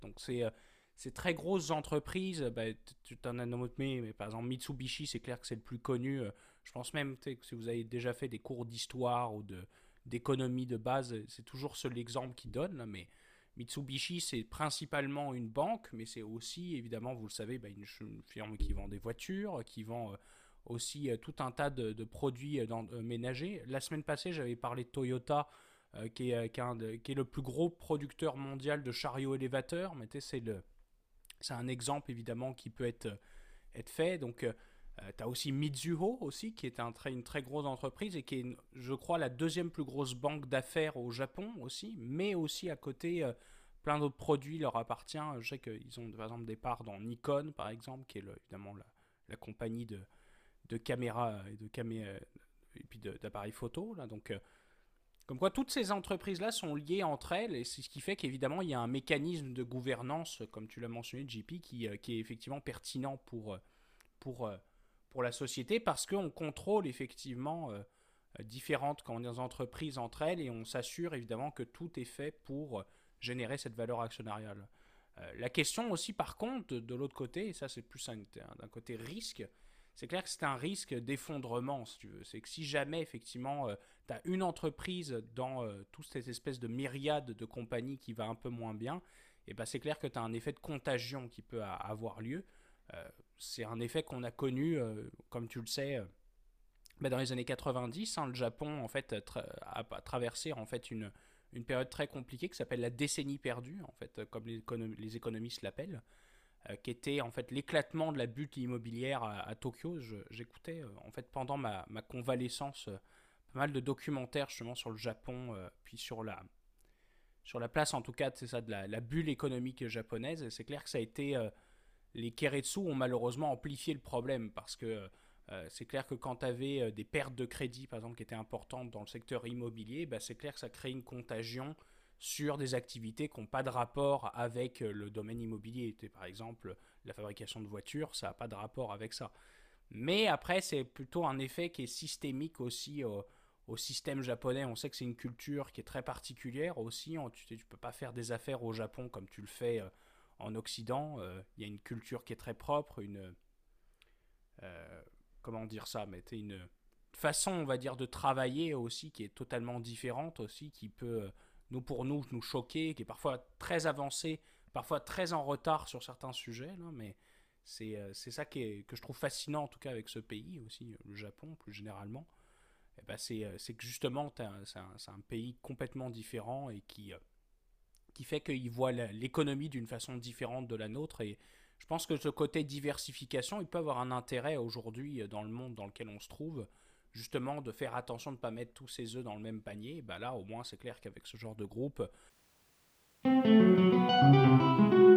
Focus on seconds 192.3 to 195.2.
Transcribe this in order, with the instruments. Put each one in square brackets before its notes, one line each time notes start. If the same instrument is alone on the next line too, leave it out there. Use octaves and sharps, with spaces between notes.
[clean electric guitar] C4
A3
F#3
F#3
B3
F#5
C#3
G4
C3
E4
G#3
F#4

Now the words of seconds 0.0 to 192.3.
Donc, c'est euh, ces très grosses entreprises, bah, tu t'en as nommé, mais par exemple Mitsubishi, c'est clair que c'est le plus connu. Euh, je pense même que si vous avez déjà fait des cours d'histoire ou d'économie de base, c'est toujours seul l'exemple qui donne. mais Mitsubishi, c'est principalement une banque, mais c'est aussi, évidemment, vous le savez, bah, une, firme qui vend des voitures, qui vend euh, aussi euh, tout un tas de, produits euh, euh, ménagers. La semaine passée, j'avais parlé de Toyota, qui, est, le plus gros producteur mondial de chariots élévateurs. Mais c'est un exemple évidemment qui peut être, fait. Donc, tu as aussi Mizuho aussi, qui est un une très grosse entreprise et qui est, je crois, la deuxième plus grosse banque d'affaires au Japon aussi, mais aussi à côté, plein d'autres produits leur appartiennent. Je sais qu'ils ont par exemple des parts dans Nikon, par exemple, qui est évidemment la compagnie de, de caméras et de et puis d'appareils photo. Là, donc, comme quoi, toutes ces entreprises-là sont liées entre elles, et c'est ce qui fait qu'évidemment, il y a un mécanisme de gouvernance, comme tu l'as mentionné, JP, qui, qui, est effectivement pertinent pour, pour, pour la société, parce qu'on contrôle effectivement différentes entreprises entre elles, et on s'assure évidemment que tout est fait pour générer cette valeur actionnariale. Euh, la question aussi, par contre, de, l'autre côté, et ça c'est plus d'un côté risque, c'est clair que c'est un risque d'effondrement, si. C'est que si jamais, effectivement, euh, tu as une entreprise dans euh, toute cette espèce de myriade de compagnies qui va un peu moins bien, et eh ben c'est clair que tu as un effet de contagion qui peut avoir lieu. c'est un effet qu'on a connu, comme tu le sais, ben, dans les années 90. Hein, le Japon, en fait, a traversé en fait une, une période très compliquée qui s'appelle la décennie perdue, en fait, comme les, économistes l'appellent, euh, qui était en fait l'éclatement de la butte immobilière à, Tokyo. J'écoutais euh, en fait pendant ma, convalescence euh, pas mal de documentaires justement sur le Japon, puis sur la, sur la place en tout cas, ça, de la, bulle économique japonaise. C'est clair que ça a été les Keretsu ont malheureusement amplifié le problème parce que euh, c'est clair que quand tu avais euh, des pertes de crédit, par exemple, qui étaient importantes dans le secteur immobilier, bah, c'est clair que ça crée une contagion sur des activités qui n'ont pas de rapport avec euh, le domaine immobilier. Par exemple, la fabrication de voitures, ça n'a pas de rapport avec ça. Mais après, c'est plutôt un effet qui est systémique aussi au, système japonais. On sait que c'est une culture qui est très particulière aussi. Tu ne peux pas faire des affaires au Japon comme tu le fais en Occident. Il y a une culture qui est très propre, une comment dire ça, mais une façon, on va dire, de travailler aussi qui est totalement différente aussi, qui peut, euh, nous pour nous, nous choquer, qui est parfois très avancée, parfois très en retard sur certains sujets, là, mais c'est euh, ça qui est, que je trouve fascinant en tout cas avec ce pays aussi, le Japon plus généralement. Eh ben c'est que justement, c'est un, un, pays complètement différent et qui, euh, qui fait qu'il voit l'économie d'une façon différente de la nôtre et je pense que ce côté diversification, il peut avoir un intérêt aujourd'hui euh, dans le monde dans lequel on se trouve, justement de faire attention de ne pas mettre tous ses œufs dans le même panier. Bah là, au moins, c'est clair qu'avec ce genre de groupe,